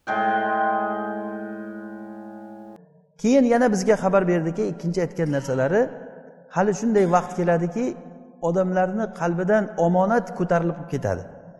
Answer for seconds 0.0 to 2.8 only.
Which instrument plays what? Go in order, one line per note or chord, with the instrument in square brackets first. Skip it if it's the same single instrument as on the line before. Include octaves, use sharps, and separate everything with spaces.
[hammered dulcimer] A2 G#3 G5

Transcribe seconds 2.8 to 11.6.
Keyin yana bizga xabar berdiki ikkinchi aytgan narsalari hali shunday vaqt keladiki odamlarni qalbidan omonat ko'tarilib ketadi.